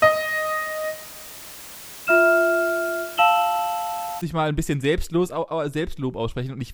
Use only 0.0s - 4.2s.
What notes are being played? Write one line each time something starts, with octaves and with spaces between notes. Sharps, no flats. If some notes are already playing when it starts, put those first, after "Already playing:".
D#5
F4 E5 F6 E7
F5 A5 E6 E7 F#7 G7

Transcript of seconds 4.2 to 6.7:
ich mal ein bisschen Selbstlos, Selbstlob aussprechen und ich